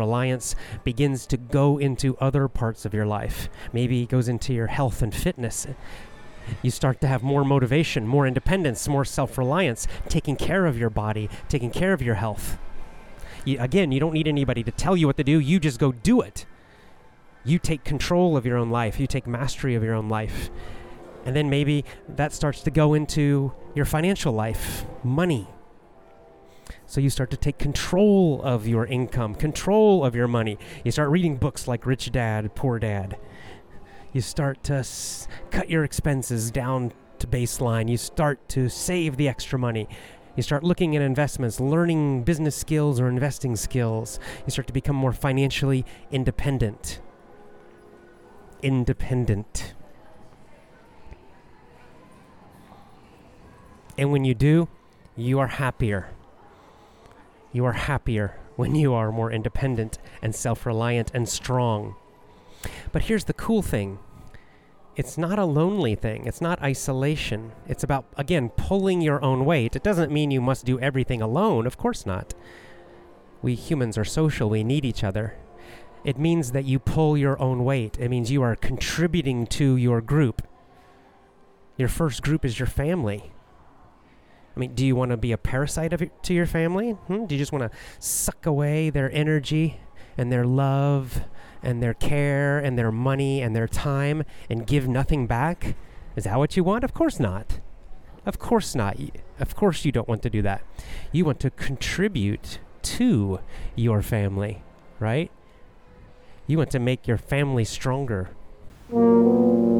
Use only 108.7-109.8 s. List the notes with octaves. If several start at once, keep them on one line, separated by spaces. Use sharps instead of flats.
A#2 F#3 A#3
B3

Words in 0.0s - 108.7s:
reliance begins to go into other parts of your life. Maybe it goes into your health and fitness. You start to have more motivation, more independence, more self reliance, taking care of your body, taking care of your health. You, again, you don't need anybody to tell you what to do, you just go do it. You take control of your own life, you take mastery of your own life. And then maybe that starts to go into your financial life, money so you start to take control of your income, control of your money. You start reading books like Rich Dad, Poor Dad. You start to s- cut your expenses down to baseline. You start to save the extra money. You start looking at investments, learning business skills or investing skills. You start to become more financially independent. Independent. And when you do, you are happier. You are happier when you are more independent and self reliant and strong. But here's the cool thing it's not a lonely thing, it's not isolation. It's about, again, pulling your own weight. It doesn't mean you must do everything alone, of course not. We humans are social, we need each other. It means that you pull your own weight. It means you are contributing to your group. Your first group is your family. I mean, do you want to be a parasite of to your family? Hmm? Do you just want to suck away their energy and their love and their care and their money and their time and give nothing back? Is that what you want? Of course not. Of course not. Of course you don't want to do that. You want to contribute to your family, right? You want to make your family stronger.